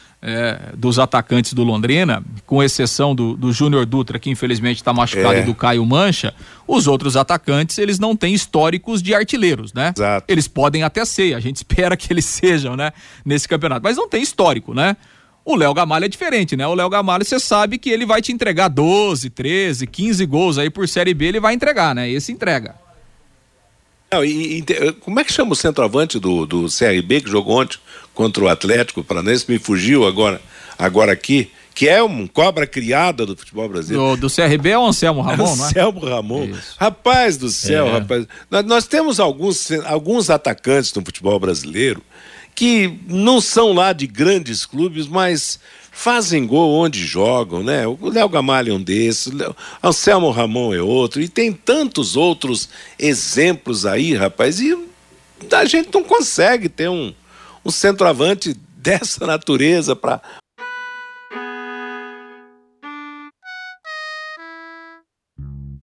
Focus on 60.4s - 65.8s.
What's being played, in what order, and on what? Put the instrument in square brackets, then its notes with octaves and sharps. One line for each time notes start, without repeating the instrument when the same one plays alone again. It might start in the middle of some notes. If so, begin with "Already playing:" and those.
[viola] B4
B3 G#4
D4
[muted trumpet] F#5
D#5
E4
[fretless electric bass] C#2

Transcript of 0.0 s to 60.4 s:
é, dos atacantes do Londrina, com exceção do, do Júnior Dutra, que infelizmente está machucado, é. e do Caio Mancha, os outros atacantes, eles não têm históricos de artilheiros, né? Exato. Eles podem até ser, a gente espera que eles sejam, né? Nesse campeonato, mas não tem histórico, né? O Léo Gamalho é diferente, né? O Léo Gamalho, você sabe que ele vai te entregar 12, 13, 15 gols aí por Série B, ele vai entregar, né? Esse entrega. Não, e, e, como é que chama o centroavante do, do CRB que jogou ontem contra o Atlético Paranaense? Me fugiu agora, agora aqui. Que é um cobra criada do futebol brasileiro. Do, do CRB é o Anselmo Ramon, não é? Anselmo Ramon. Isso. Rapaz do céu, é. rapaz. Nós, nós temos alguns, alguns atacantes no futebol brasileiro que não são lá de grandes clubes, mas fazem gol onde jogam, né? O Léo Gamalho é um desses, o Anselmo Ramon é outro, e tem tantos outros exemplos aí, rapaz, e a gente não consegue ter um, um centroavante dessa natureza para